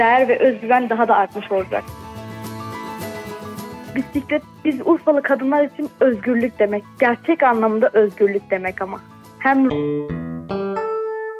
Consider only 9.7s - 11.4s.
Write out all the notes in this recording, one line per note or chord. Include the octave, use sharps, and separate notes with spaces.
D3
E2
G3
A4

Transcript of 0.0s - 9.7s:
değer ve özgüven daha da artmış olacak. Bisiklet biz Urfalı kadınlar için özgürlük demek. Gerçek anlamda özgürlük demek ama. Hem